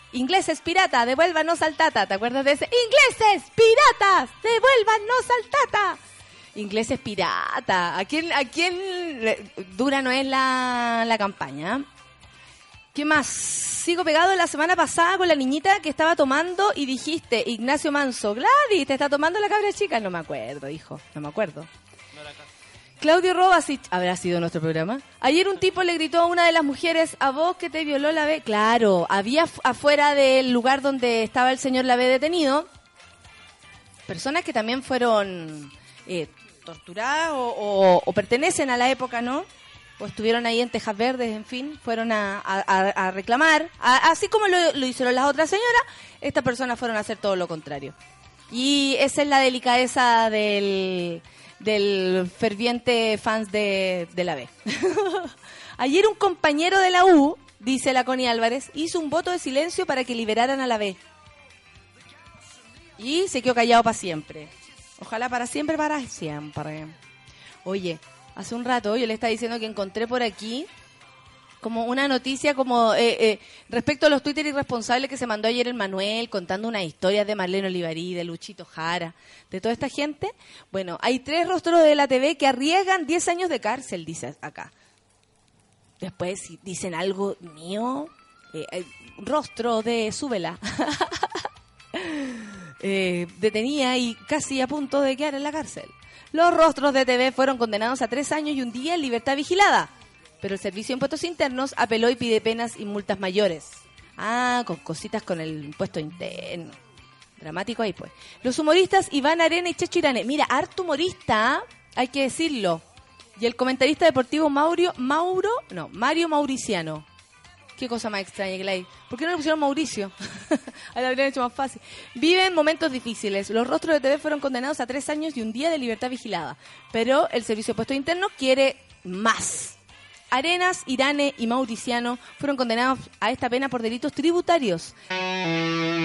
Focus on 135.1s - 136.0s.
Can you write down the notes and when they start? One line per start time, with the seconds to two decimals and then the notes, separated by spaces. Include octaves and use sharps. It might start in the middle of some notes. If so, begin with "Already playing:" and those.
Already playing: F#3
135.44 E3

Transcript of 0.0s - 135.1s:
Ingleses pirata, devuélvanos al tata. ¿Te acuerdas de ese? Ingleses piratas, devuélvanos al tata. Ingleses pirata. ¿A quién, a quién dura no es la, la campaña? ¿Qué más? Sigo pegado la semana pasada con la niñita que estaba tomando y dijiste, Ignacio Manso, Gladys, ¿te está tomando la cabra chica? No me acuerdo, hijo, no me acuerdo. Claudio Robasich, ¿habrá sido nuestro programa? Ayer un tipo le gritó a una de las mujeres, a vos que te violó la B. Claro, había fu- afuera del lugar donde estaba el señor la B detenido, personas que también fueron eh, torturadas o, pertenecen a la época, ¿no? O estuvieron ahí en Tejas Verdes, en fin, fueron a, reclamar. Así como lo, lo hicieron las otras señoras, estas personas fueron a hacer todo lo contrario. Y esa es la delicadeza del, del ferviente fans de, de la B. Ayer un compañero de la U, dice la Connie Álvarez, hizo un voto de silencio para que liberaran a la B. Y se quedó callado para siempre. Ojalá para siempre, para siempre. Oye, hace un rato yo le estaba diciendo que encontré por aquí como una noticia como eh, eh, respecto a los Twitter irresponsables que se mandó ayer el Manuel contando unas historias de Marlene Olivarí, de Luchito Jara, de toda esta gente. Bueno, hay tres rostros de la TV que arriesgan 10 años de cárcel, dice acá. Después, si dicen algo mío, eh, rostro de Súbela. eh, detenida y casi a punto de quedar en la cárcel. Los rostros de TV fueron condenados a tres años y un día en libertad vigilada, pero el Servicio de Impuestos Internos apeló y pide penas y multas mayores. Ah, con cositas con el impuesto interno. Dramático ahí pues. Los humoristas Iván Arena y Checho Irane. Mira, harto humorista, hay que decirlo. Y el comentarista deportivo Mauro, Mauro, no, Mario Mauriciano. Qué cosa más extraña que la hay. ¿Por qué no le pusieron Mauricio? Ahí lo habrían hecho más fácil. Viven momentos difíciles. Los rostros de TV fueron condenados a tres años y un día de libertad vigilada. Pero el Servicio de Puesto Interno quiere más. Arenas, Irane y Mauriciano fueron condenados a esta pena por delitos tributarios.